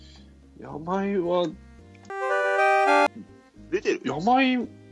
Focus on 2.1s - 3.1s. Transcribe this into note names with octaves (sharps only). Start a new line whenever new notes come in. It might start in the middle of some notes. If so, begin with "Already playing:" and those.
Already playing: G4
C5
B4 D5
G4
D#5 G5
D4 F5 G#5